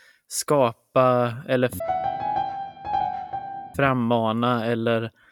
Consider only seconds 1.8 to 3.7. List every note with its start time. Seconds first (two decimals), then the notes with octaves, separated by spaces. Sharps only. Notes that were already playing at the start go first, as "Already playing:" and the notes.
Already playing: E5
1.88 F#5
2.04 G5
2.20 G#5
2.36 G5
2.85 G#5
2.93 G5
3.00 F#5
3.33 G5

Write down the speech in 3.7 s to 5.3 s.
frammana eller